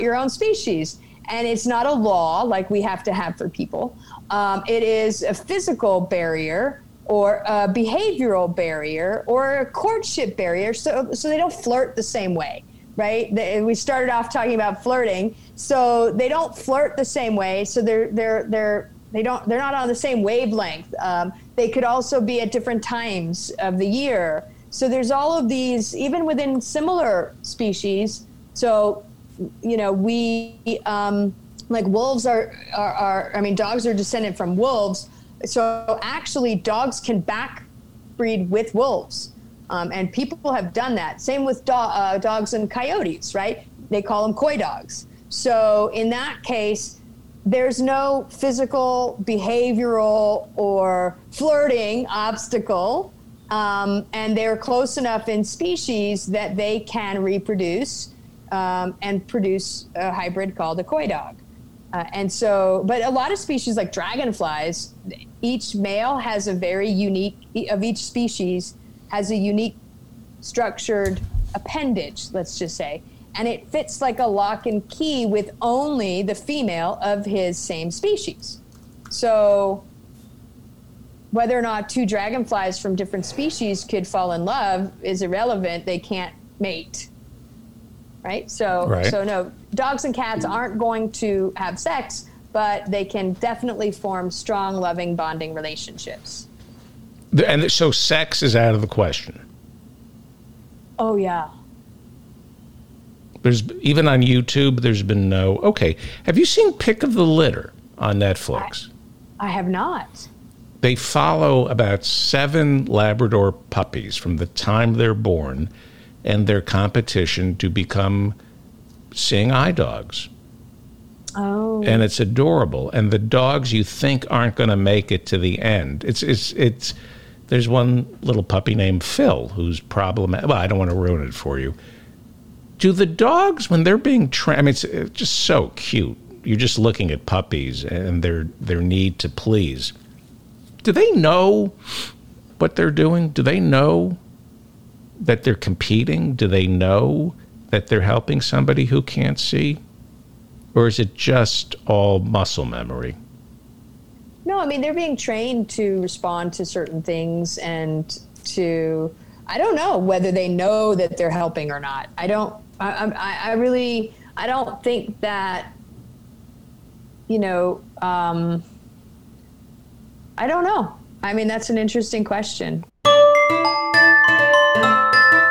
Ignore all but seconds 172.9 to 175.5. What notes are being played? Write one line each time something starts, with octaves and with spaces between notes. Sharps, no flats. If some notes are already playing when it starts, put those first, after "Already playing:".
D4 D6
C7
E4
A5
E4 A6
E4 C6
D4
C6
A3
C4 E6
C4 A6
E4